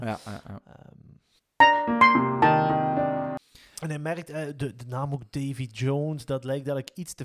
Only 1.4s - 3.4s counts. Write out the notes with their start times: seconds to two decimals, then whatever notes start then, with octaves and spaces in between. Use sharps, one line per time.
1.60 D4 A#5
1.87 A#3
2.01 C6
2.15 C3
2.42 D#3 A5
2.70 D#3
2.97 D4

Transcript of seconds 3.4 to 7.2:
en hij merkt, eh, de, de naam ook Davy Jones, dat lijkt eigenlijk iets te